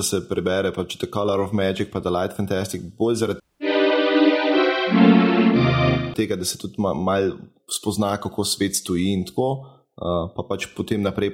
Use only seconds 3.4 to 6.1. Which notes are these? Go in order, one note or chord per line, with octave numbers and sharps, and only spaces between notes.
D4 D#4 G4 B4 D#5
F#4 C5 E5 G5
F#3 A3 A#3 C#4 F4 A4
D#2 C3 F4 D#5 D6